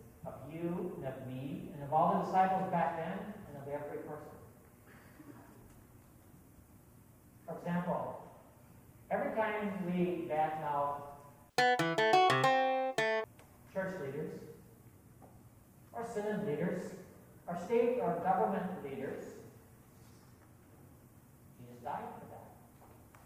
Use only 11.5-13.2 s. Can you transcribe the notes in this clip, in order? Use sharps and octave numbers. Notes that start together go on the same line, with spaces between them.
B3
E3
A3
F#4
C3
C4
A3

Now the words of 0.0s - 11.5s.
of you and of me and of all the disciples back then and of every person. For example, every time we badmouth